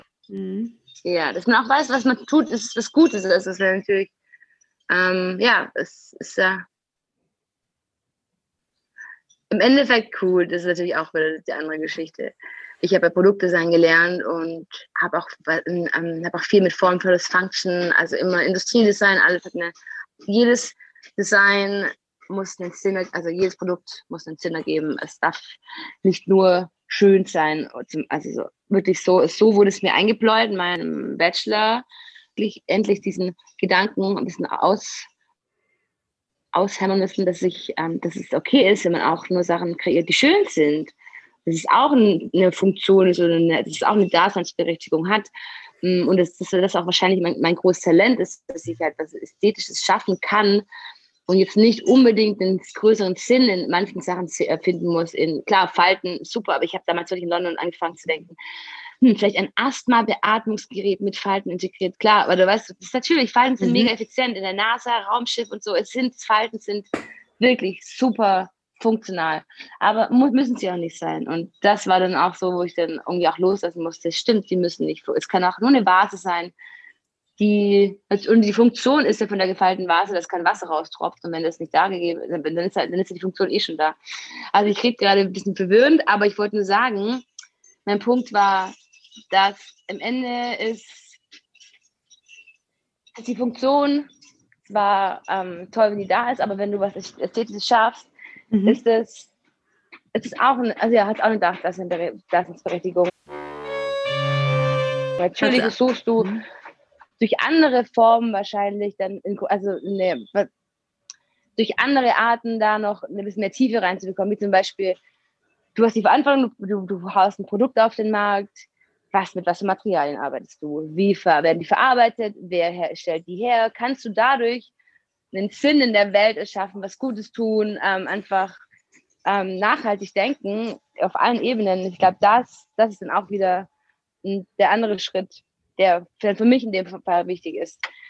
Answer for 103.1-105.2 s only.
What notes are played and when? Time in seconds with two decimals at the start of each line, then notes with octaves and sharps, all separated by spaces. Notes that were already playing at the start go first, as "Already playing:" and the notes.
103.28 D2
103.67 C#5
104.06 C#3 D5
104.47 C5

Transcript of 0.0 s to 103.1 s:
mhm. ja, dass man auch weiß, was man tut, ist was Gutes ist. Das ist natürlich ähm, ja, es ist ja im Endeffekt cool. Das ist natürlich auch wieder die andere Geschichte. Ich habe ja Produktdesign gelernt und habe auch, ähm, hab auch viel mit Form für Function, also immer Industriedesign, alles hat eine, jedes Design muss einen Sinn, also jedes Produkt muss einen Sinn ergeben. Es darf nicht nur schön sein, also so, wirklich so, so wurde es mir eingebläut in meinem Bachelor endlich, endlich diesen Gedanken ein bisschen aus, aushämmern müssen, dass, ich, ähm, dass es okay ist, wenn man auch nur Sachen kreiert, die schön sind. Dass es auch eine Funktion ist oder eine, dass es auch eine Daseinsberechtigung hat. Mm, und dass, dass das auch wahrscheinlich mein, mein großes Talent ist, dass ich halt Ästhetisches schaffen kann und jetzt nicht unbedingt den größeren Sinn in manchen Sachen finden muss. In, klar, Falten, super, aber ich habe damals wirklich in London angefangen zu denken, hm, vielleicht ein Asthma-Beatmungsgerät mit Falten integriert. Klar, aber du weißt, das ist natürlich, Falten sind mhm. mega effizient in der NASA, Raumschiff und so. Es sind, Falten sind wirklich super funktional. Aber müssen sie auch nicht sein. Und das war dann auch so, wo ich dann irgendwie auch loslassen musste. Stimmt, die müssen nicht. Es kann auch nur eine Vase sein, die, und die Funktion ist ja von der gefalteten Vase, dass kein Wasser raustropft. Und wenn das nicht da gegeben ist, dann ist, halt, dann ist die Funktion eh schon da. Also ich kriege gerade ein bisschen verwirrend, aber ich wollte nur sagen, mein Punkt war, dass im Ende ist die Funktion zwar ähm, toll, wenn die da ist, aber wenn du was Ästhetisches schaffst, mhm. ist es es ist auch, ein, also ja, hat auch eine Daseinsberechtigung.